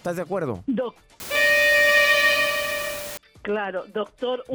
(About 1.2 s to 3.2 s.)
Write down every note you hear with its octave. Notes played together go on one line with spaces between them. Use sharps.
D5 D#5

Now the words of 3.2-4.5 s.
claro, doctor, Mm.